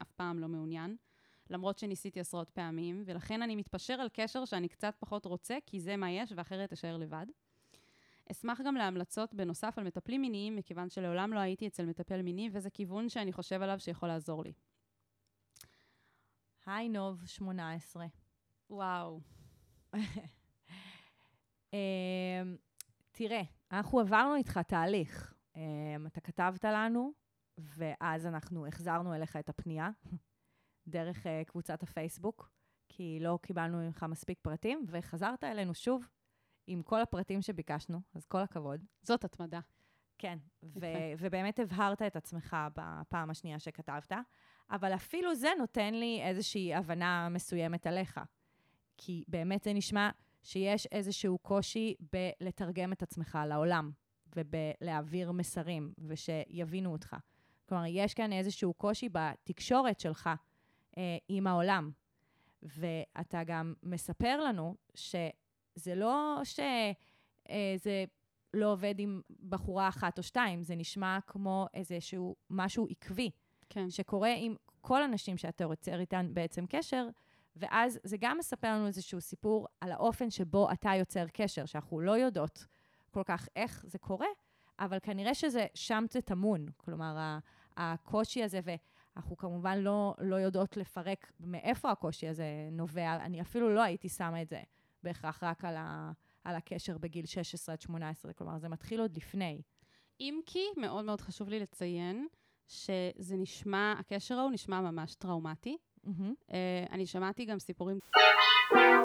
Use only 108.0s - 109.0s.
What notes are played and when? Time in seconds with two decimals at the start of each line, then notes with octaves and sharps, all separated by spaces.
108.13 G#4 A4 D#5 F#5 F6 F#6
108.36 B5 C6 D#6 F#6 A6
108.70 B3 F4 G4 A#4